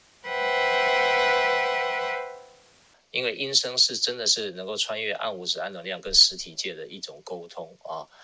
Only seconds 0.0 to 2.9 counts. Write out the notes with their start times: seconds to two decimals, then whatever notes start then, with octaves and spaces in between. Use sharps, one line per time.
0.27 B4 C5 E5 F#5 G5